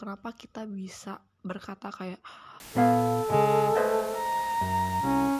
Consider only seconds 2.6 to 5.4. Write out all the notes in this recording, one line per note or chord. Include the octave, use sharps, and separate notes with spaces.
A#2 B3 A4 F5
A#2 C#3 G#3
A3 B4 C5 D#5
A#5
F#2
C2 C#4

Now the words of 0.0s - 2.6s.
kenapa kita bisa berkata kayak